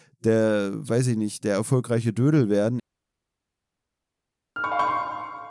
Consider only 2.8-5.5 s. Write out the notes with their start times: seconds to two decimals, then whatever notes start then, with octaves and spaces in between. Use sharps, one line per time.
4.56 F6
4.64 C#6
4.72 F5
4.79 C#6
4.87 C6